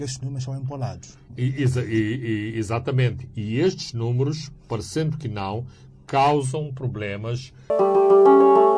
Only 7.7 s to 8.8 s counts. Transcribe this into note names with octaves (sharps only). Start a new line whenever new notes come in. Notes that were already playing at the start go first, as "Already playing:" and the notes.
Already playing: A3 D5
G3
G3
G3
C#4
C#5
A3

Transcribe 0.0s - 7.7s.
estes números são empolados. E, e, exatamente. E estes números, parecendo que não, causam problemas